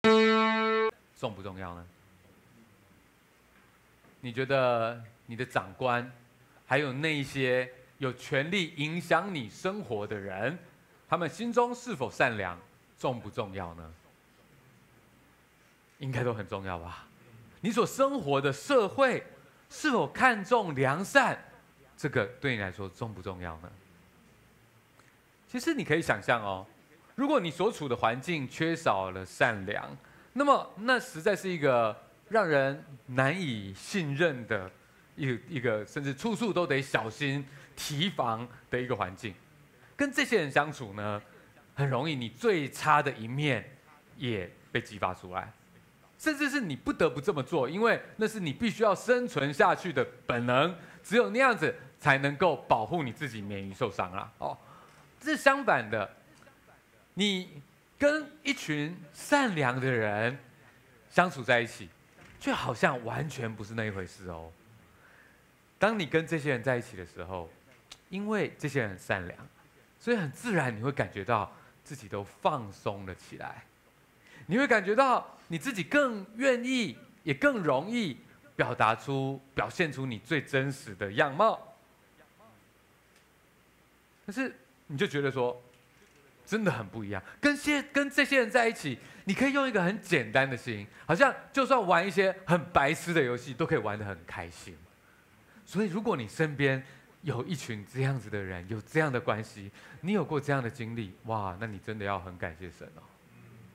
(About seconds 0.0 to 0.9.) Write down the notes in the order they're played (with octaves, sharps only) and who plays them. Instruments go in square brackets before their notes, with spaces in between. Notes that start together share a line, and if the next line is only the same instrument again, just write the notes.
[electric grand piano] A3